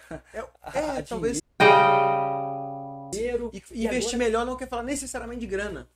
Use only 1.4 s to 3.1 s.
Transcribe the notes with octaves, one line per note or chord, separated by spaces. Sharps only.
C#3 G3 D#5 G5